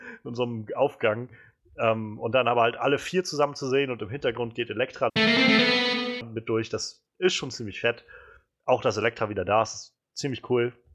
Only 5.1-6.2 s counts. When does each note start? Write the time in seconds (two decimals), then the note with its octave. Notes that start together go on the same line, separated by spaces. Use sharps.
5.16 A3
5.27 A#3
5.37 C4
5.48 A3
5.59 B3